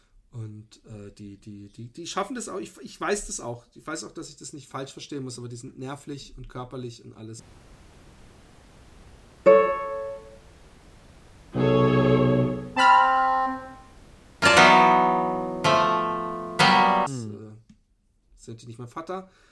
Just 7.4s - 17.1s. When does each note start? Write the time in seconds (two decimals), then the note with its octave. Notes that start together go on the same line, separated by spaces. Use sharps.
9.46 A4 C#5
11.55 B1 C3 G#4 A4 C#5
12.76 C4 A5 B5 F6
14.42 A#3 F4 A#4 D5 A5
14.56 E3 F#3 B3 D#4
15.64 F3 A3
16.59 F#3 G3 A#3 B3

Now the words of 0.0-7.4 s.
Und äh, die, die, die, die schaffen das auch. Ich, ich weiß das auch. Ich weiß auch, dass ich das nicht falsch verstehen muss, aber die sind nervlich und körperlich und alles.